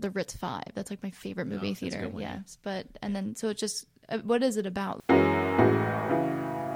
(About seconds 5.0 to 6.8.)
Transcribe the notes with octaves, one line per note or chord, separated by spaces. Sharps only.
F#2 E3 G#3 C#4 F#4
A1 A2 E3 G#3 F#4
C#3 E3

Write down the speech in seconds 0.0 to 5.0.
The Ritz Five. That's like my favorite movie Oh, theater. one, yeah. yes, but and then so it's just uh, what is it about?